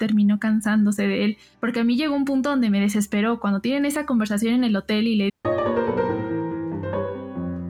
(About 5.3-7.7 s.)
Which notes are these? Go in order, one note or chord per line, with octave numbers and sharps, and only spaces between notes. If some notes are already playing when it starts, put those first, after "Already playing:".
A#2 C#5 D#5
D5
A#3 B4 C#5
A#4 C5
B1 A4 B4
A#4 C5
A2
E3
E3
G2
C5
G3 B4 C#5
C4
F2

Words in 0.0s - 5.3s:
terminó cansándose de él, porque a mí llegó un punto donde me desesperó cuando tienen esa conversación en el hotel y le